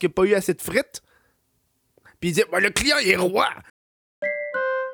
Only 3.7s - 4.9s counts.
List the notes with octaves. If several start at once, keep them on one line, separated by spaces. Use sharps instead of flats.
D5 B6 C7
C5 F#6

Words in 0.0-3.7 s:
qu'il n'a pas eu assez de frites. Puis il dit Ben, Le client est roi